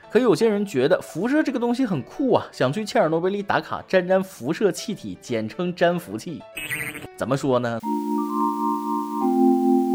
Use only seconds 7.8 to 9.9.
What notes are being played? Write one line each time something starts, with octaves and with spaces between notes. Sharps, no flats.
A3 D4 F4 A#5
D6
C6
A#5
A3 C4 F4 G5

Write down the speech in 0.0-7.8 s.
可有些人觉得辐射这个东西很酷啊，想去切尔诺贝利打卡沾沾辐射气体，简称沾辐器。怎么说呢？